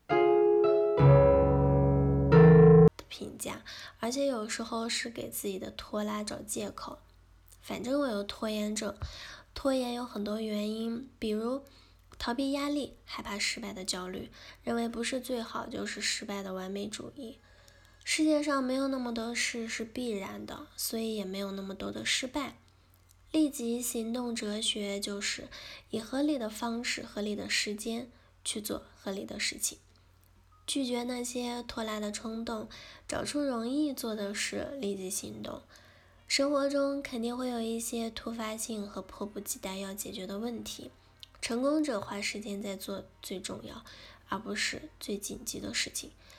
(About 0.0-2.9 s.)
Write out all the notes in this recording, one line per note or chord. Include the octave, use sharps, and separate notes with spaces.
F4 G#4 F5
E5 E6
F#1 C#2 B4
E3 A4 A#4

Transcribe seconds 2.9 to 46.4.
评价，而且有时候是给自己的拖拉找借口。反正我有拖延症，拖延有很多原因，比如逃避压力、害怕失败的焦虑、认为不是最好就是失败的完美主义。世界上没有那么多事是必然的，所以也没有那么多的失败。立即行动哲学就是以合理的方式、合理的时间去做合理的事情。拒绝那些拖拉的冲动，找出容易做的事，立即行动。生活中肯定会有一些突发性和迫不及待要解决的问题。成功者花时间在做最重要，而不是最紧急的事情。